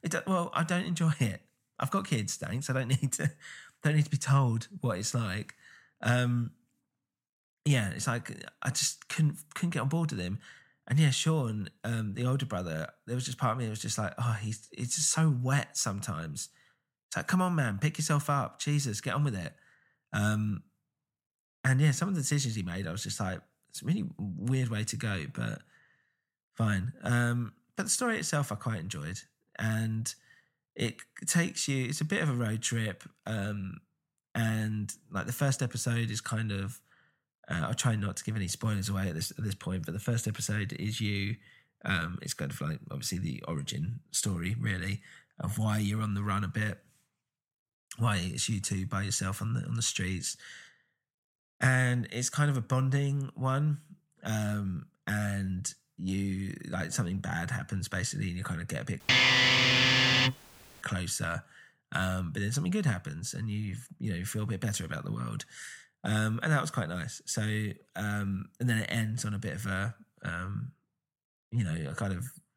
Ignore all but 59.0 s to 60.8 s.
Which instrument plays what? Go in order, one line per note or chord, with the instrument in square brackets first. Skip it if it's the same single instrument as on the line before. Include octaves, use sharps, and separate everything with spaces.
[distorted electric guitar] C3 B3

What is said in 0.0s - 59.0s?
well, I don't enjoy it. I've got kids, thanks. I don't need to, don't need to be told what it's like. Um, yeah, it's like I just couldn't couldn't get on board with him. And yeah, Sean, um, the older brother, there was just part of me that was just like, oh, he's it's just so wet sometimes. It's like, come on, man, pick yourself up. Jesus, get on with it. Um, and yeah, some of the decisions he made, I was just like, it's a really weird way to go, but fine. Um, but the story itself, I quite enjoyed, and it takes you. It's a bit of a road trip, um, and like the first episode is kind of. Uh, I'll try not to give any spoilers away at this at this point, but the first episode is you. Um, it's kind of like obviously the origin story, really, of why you're on the run a bit why it's you two by yourself on the on the streets, and it's kind of a bonding one. Um, and you like something bad happens basically, and you kind of get a bit